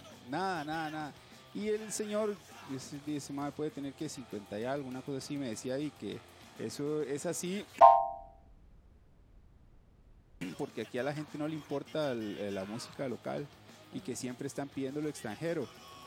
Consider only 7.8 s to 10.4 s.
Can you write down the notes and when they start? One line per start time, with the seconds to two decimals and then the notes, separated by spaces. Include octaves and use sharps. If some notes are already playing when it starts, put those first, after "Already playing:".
7.81 E5 F5 G5 A#5 C6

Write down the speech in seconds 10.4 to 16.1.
porque aquí a la gente no le importa el- la música local y que siempre están pidiendo lo extranjero.